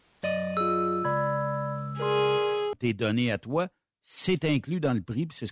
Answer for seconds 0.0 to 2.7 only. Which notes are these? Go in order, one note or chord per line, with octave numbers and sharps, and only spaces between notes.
F#2 D5 D#5
F4 G#4 E6
C#2 D5 B5 G#6
G#4 A#4 D5 C6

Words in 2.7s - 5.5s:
tes données à toi. C'est inclus dans le prix, puis c'est